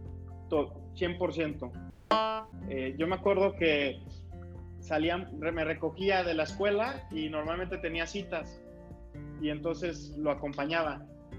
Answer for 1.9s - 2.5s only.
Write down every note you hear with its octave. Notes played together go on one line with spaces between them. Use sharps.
A3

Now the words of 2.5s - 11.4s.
Eh, yo me acuerdo que salía, me recogía de la escuela y normalmente tenía citas y entonces lo acompañaba